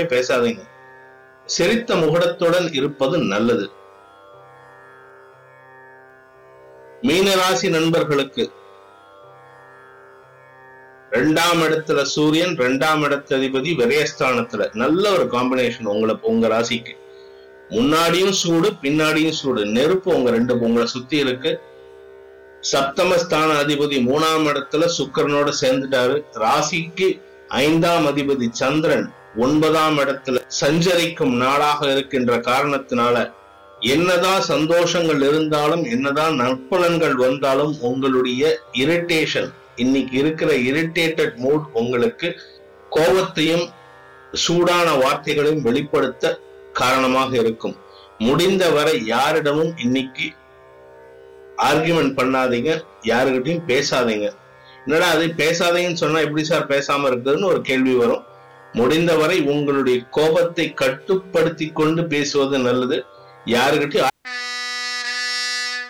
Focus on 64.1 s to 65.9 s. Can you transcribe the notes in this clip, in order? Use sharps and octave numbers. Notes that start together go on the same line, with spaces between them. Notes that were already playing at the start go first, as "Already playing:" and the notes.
B3
B3